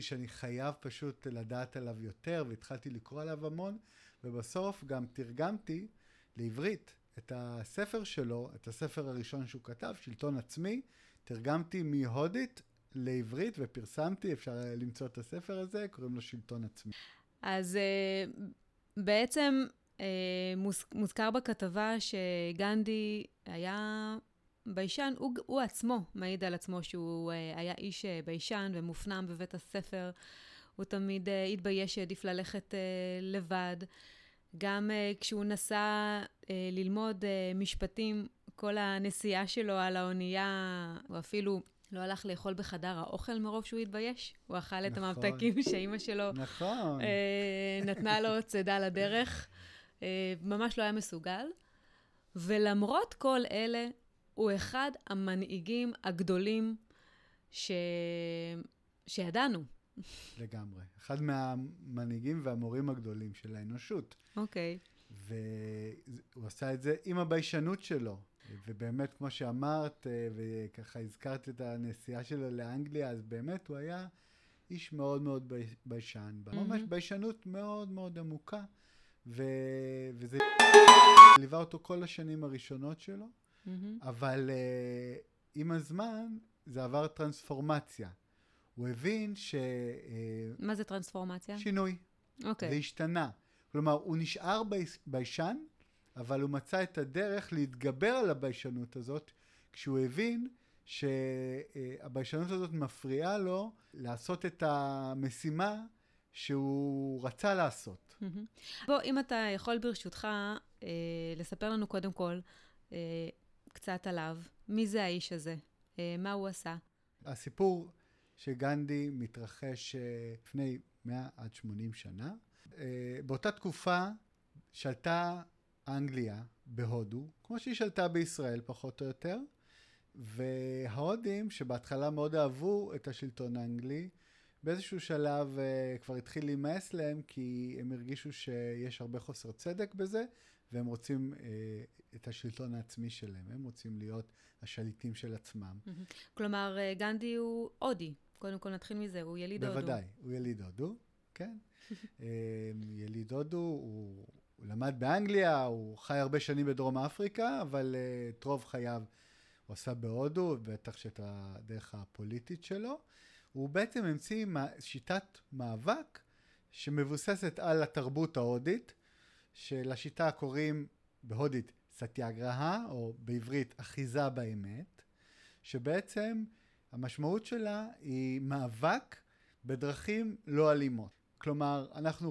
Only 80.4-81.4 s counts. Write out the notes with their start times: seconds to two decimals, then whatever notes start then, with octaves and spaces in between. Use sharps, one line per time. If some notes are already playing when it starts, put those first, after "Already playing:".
Already playing: G#4
80.60 A5
80.74 G#4
80.88 B5
81.17 B4 C#6